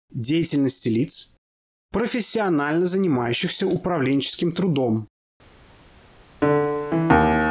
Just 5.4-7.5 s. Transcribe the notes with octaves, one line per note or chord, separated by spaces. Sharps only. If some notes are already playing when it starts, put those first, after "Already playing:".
D3
E3
D#2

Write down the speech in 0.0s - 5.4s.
деятельности лиц, профессионально занимающихся управленческим трудом,